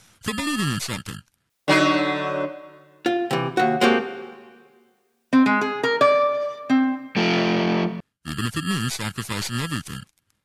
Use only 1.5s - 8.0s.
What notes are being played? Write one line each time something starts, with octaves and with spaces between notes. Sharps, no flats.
D3 F#3 D#4
F4
C3 E3
D#2 F#4
G#3 A#3 C4 F#4 G4 A4
C4
G#3
G#4
A#4
D5
C4
F3 A3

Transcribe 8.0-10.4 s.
even if it means sacrificing everything.